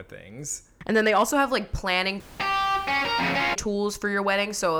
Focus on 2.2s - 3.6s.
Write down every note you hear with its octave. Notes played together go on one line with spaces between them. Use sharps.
G4
C#4
A#4
F2 C#3
C#4 F4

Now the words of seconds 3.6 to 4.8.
tools for your wedding. So